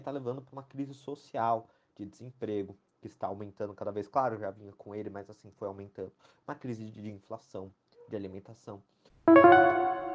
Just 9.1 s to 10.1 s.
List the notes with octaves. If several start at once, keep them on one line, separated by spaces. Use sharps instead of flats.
E4
C#5
F4
F#5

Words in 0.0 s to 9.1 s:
está levando para uma crise social de desemprego que está aumentando cada vez. Claro, já vinha com ele, mas assim foi aumentando. Uma crise de inflação, de alimentação.